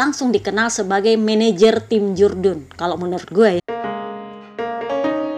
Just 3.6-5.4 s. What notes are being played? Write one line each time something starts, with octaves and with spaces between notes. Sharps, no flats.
A#3
G#3
A#3
A#3
C#4
D#4